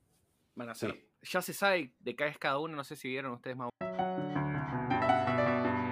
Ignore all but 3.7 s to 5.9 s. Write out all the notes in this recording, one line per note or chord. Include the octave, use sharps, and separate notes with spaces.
F#3 E5
F#3 F#5
D3
D2
C2
B2
G2 G5
E5
G2 F#5
B2 E5
D5
B2 E5
G2